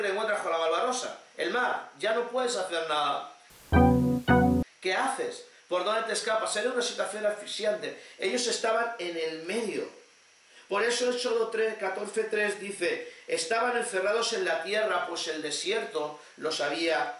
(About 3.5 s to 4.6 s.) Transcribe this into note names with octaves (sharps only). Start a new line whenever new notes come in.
E2 C#3 F#3 B3 G5
E2 C#3 F#3 B3 F#5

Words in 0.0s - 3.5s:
te encuentras con la Barbarosa. El mar, ya no puedes hacer nada.